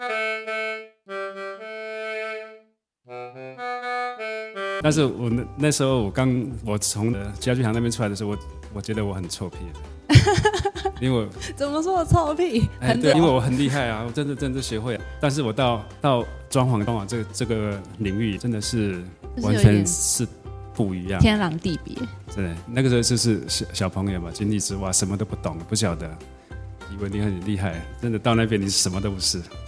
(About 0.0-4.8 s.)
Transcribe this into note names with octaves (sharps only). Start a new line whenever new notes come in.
B3
A3
A3
G3
G3
A3
B2
C3
B3
B3
A3
G3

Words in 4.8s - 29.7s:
但是我那那时候我刚我从家具行那边出来的时候，我我觉得我很臭屁，因为怎么说我臭屁？哎，对，因为我很厉害啊，我真的真的学会了。但是我到到装潢装潢这个这个领域，真的是完全是不一样，天壤地别。对，那个时候就是小小朋友嘛，井底之蛙，什么都不懂，不晓得，以为你很厉害，真的到那边你什么都不是，